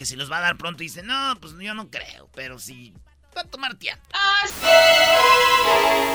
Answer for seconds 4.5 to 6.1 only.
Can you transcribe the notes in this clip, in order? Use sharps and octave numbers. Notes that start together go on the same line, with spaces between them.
D#4 E5 F#5 E6 F#6 C7
B4 B5 C6 E6 G#6
C#4 E4 G#4 A#4 A5